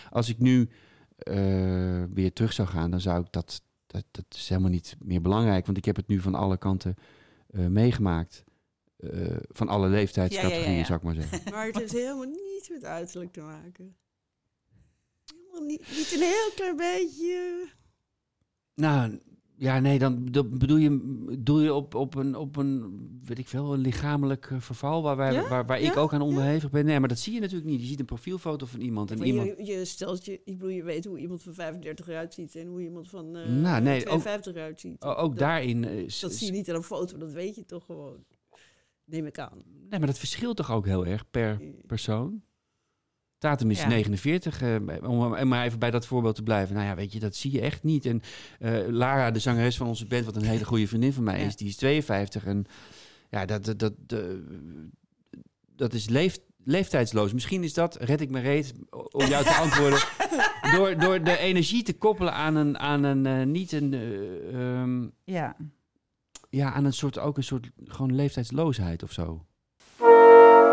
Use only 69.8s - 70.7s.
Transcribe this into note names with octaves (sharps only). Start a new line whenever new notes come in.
A#3 C#4 E4 A#4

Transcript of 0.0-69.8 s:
Als ik nu eh, weer terug zou gaan, dan zou ik dat, dat... Dat is helemaal niet meer belangrijk. Want ik heb het nu van alle kanten eh, meegemaakt. Eh, van alle leeftijdscategorieën, Ja, ja, ja, ja. zou ik maar zeggen. Maar het heeft helemaal niets met uiterlijk te maken. Helemaal niet, niet een heel klein beetje. Nou, ja, nee, dan bedoel je, doel je op, op, een, op een, weet ik veel, een lichamelijk eh, verval waar, wij, Ja? waar, waar ik ook aan onderhevig ben. Nee, maar dat zie je natuurlijk niet. Je ziet een profielfoto van iemand en Maar iemand... je, je stelt je, ik bedoel, je weet hoe iemand van 35 eruit ziet en hoe iemand van eh Nou, nee, ook- 52 eruit ziet. Ook dat, daarin... eh, Dat zie je niet aan een foto, dat weet je toch gewoon. Neem ik aan. Nee, maar dat verschilt toch ook heel erg per persoon? Tatum is Ja. 49, eh, om maar even bij dat voorbeeld te blijven. Nou ja, weet je, dat zie je echt niet. En eh, Lara, de zangeres van onze band, wat een hele goede vriendin van mij Ja. is, die is 52. En ja, dat, dat, dat, eh, dat is leef, leeftijdsloos. Misschien is dat, red ik me reet, om jou te antwoorden, door, door de energie te koppelen aan een, aan een niet een, eh, ehm, Ja. ja, aan een soort, ook een soort gewoon leeftijdsloosheid of zo.